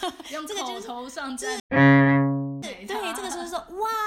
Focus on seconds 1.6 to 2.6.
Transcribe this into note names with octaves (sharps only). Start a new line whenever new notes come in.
C#3